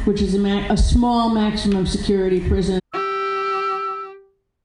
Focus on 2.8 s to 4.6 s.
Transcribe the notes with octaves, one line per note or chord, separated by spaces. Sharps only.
G4 E6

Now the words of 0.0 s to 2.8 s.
which is a, a small maximum security prison